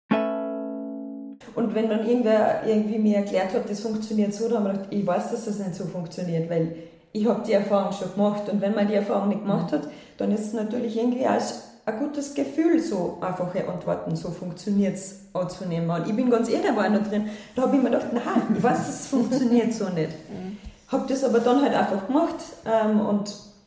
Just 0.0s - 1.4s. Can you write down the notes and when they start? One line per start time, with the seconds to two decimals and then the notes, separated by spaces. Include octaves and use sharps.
0.11 A3 C#4 A4 B4 E5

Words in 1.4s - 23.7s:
und wenn dann irgendwer irgendwie mir erklärt hat, das funktioniert so, dann habe ich gedacht, ich weiß, dass das nicht so funktioniert, weil ich habe die Erfahrung schon gemacht und wenn man die Erfahrung nicht gemacht hat, dann ist es natürlich irgendwie auch ein gutes Gefühl, so einfache Antworten, so funktioniert es anzunehmen. Und ich bin ganz ehrlich, da war noch drin, da habe ich mir gedacht, nein, ich weiß, das funktioniert so nicht. Habe das aber dann halt einfach gemacht ähm, und